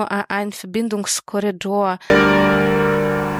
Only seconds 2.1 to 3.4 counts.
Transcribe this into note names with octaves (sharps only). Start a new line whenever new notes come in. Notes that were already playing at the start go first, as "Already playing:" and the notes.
Already playing: D2 D3 G3 A#4 D5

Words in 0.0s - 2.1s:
äh, einen Verbindungskorridor